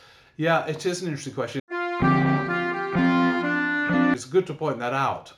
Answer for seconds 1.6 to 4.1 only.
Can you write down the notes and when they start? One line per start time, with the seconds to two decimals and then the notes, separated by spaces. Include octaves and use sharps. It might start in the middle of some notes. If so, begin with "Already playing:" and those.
1.71 F4
2.02 D3 F3 C4 G4
2.25 G4
2.48 F4
2.72 G4
2.95 F3 C4 F4
3.43 D4
3.89 F3 C4 D4